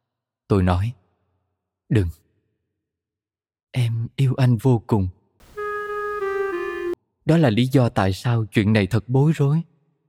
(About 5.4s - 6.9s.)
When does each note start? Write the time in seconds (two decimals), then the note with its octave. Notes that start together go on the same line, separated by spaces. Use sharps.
5.57 G#4
5.88 G#4
6.21 G4
6.52 F4